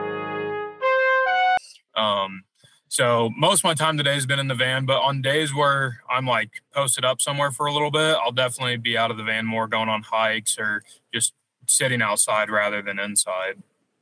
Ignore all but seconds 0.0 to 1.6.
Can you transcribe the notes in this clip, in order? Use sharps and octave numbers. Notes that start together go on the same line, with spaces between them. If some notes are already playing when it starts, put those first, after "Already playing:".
Already playing: G#2 D#3 F#3 G#4
C5
F#5